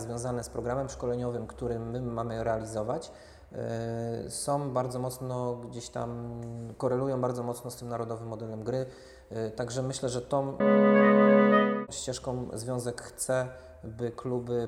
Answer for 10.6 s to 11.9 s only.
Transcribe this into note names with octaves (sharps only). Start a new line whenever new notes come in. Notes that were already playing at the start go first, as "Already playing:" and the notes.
Already playing: C#3 G#3 B3
C#5
D#5
C#5
D#5